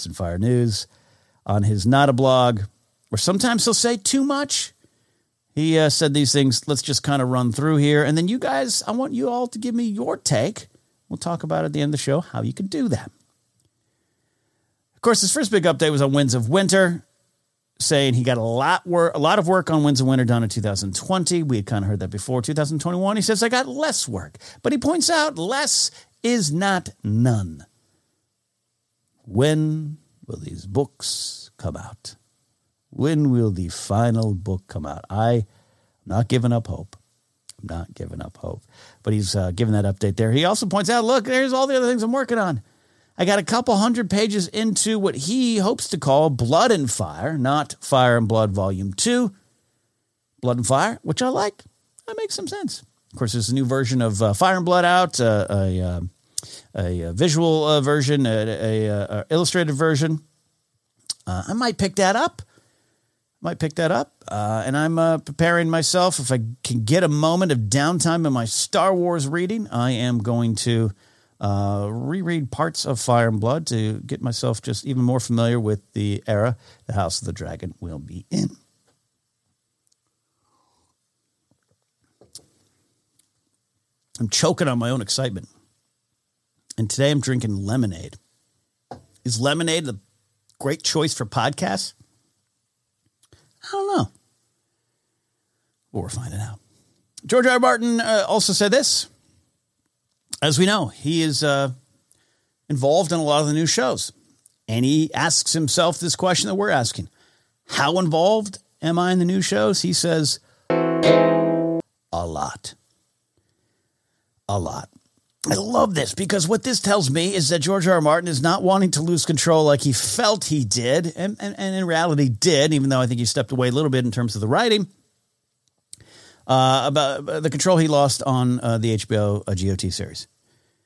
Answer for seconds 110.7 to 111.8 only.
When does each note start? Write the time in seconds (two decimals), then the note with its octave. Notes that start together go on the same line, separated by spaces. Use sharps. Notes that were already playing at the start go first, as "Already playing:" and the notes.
Already playing: E3 C4 F#4 A4
111.03 E3 G#3 C4 D#4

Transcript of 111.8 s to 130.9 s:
A lot. A lot. I love this because what this tells me is that George R. R. Martin is not wanting to lose control like he felt he did, and, and, and in reality did, even though I think he stepped away a little bit in terms of the writing. Uh, about the control he lost on uh, the HBO uh, GOT series.